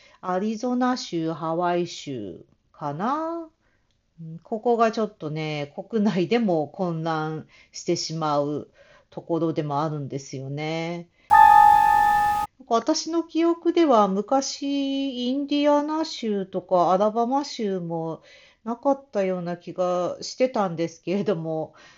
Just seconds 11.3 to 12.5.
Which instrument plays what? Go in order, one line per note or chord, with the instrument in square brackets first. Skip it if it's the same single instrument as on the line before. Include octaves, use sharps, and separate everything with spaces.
[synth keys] G#5 A5 D#6 A6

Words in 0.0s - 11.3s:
アリゾナ州、ハワイ州かな。ここがちょっとね、国内でも混乱してしまうところでもあるんですよね。